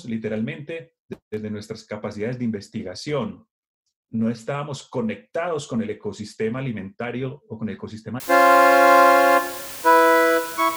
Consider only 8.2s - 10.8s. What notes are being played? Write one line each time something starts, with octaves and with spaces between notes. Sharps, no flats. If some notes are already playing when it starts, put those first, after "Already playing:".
C#4 F4 C5
E4 B4
E4 C#6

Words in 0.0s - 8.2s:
literalmente desde nuestras capacidades de investigación. No estábamos conectados con el ecosistema alimentario o con el ecosistema